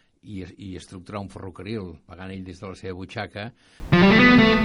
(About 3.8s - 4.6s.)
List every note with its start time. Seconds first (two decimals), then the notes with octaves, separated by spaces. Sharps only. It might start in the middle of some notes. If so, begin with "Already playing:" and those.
3.93 F3
4.02 G3
4.10 A3
4.19 B3
4.38 A3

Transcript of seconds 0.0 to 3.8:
i, i estructurar un ferrocarril pagant ell des de la seva butxaca,